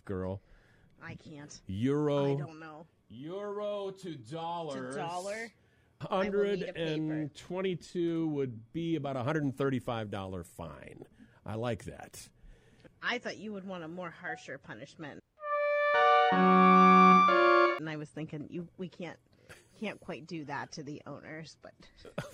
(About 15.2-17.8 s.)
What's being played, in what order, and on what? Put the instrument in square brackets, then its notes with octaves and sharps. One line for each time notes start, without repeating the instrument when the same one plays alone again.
[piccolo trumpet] D5
[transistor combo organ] A#4 F#5
[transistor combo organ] F#3 C#4 [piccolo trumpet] D6
[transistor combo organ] F4 C#5 D5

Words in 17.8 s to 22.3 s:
and I was thinking you we can't can't quite do that to the owners, but